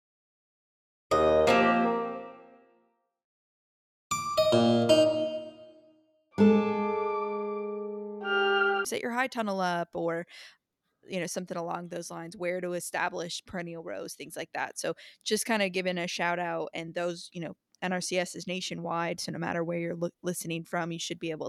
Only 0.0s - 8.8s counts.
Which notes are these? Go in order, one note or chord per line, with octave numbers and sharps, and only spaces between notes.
D#2 D#5
F3 A#3 C4 G4
D6
D#5
A#2
D#4
G#3 A4 D6
G4 F6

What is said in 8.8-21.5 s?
set your high tunnel up or you know something along those lines where to establish perennial rows things like that so just kind of giving a shout out and those you know nrcs is nationwide so no matter where you're lo- listening from you should be able